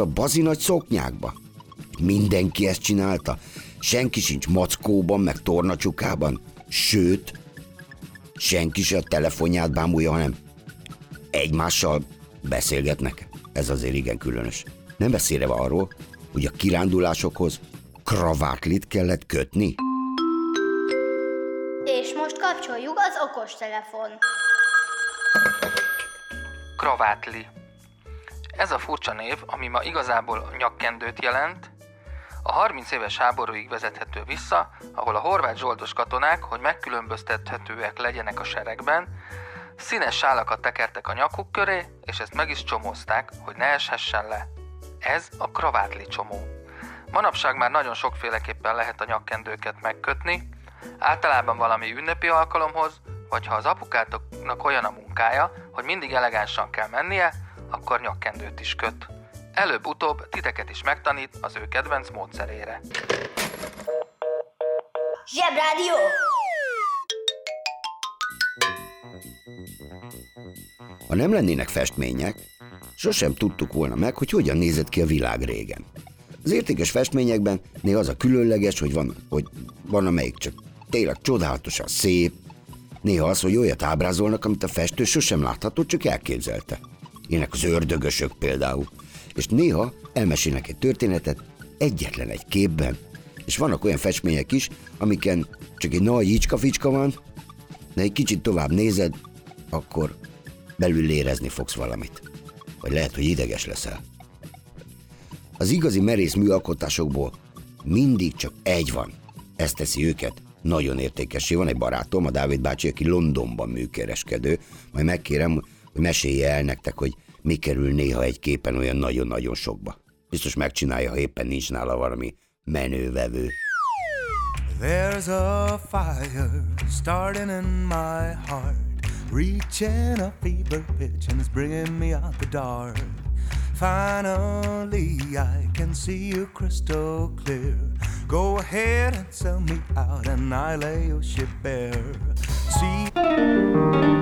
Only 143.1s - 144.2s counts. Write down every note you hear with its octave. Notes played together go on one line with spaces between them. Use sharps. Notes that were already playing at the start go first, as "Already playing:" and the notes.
F4
E4
D#4
A#3 D4
G3
D#3
G3 C#4
D4